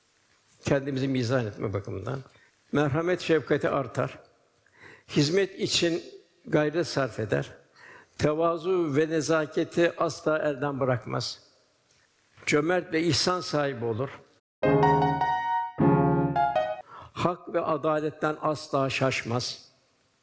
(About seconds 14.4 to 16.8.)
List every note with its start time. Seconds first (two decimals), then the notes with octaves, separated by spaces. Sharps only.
14.62 D#2 C#3 G#3 C5 D#5
14.83 F#5 A#5
15.02 F#5 A#5
15.21 F#5 A#5
15.78 D#2 C#3 F3
16.36 F5 G#5
16.56 D#5 F#5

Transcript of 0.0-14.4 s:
Kendimizi mizan etme bakımından merhamet şefkati artar. Hizmet için gayret sarf eder. Tevazu ve nezaketi asla elden bırakmaz. Cömert ve ihsan sahibi olur.